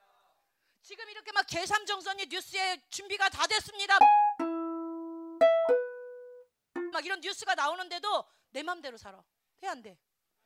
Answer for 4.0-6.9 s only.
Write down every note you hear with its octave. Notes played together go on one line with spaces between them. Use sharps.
G#5
E4
E5
B4
F4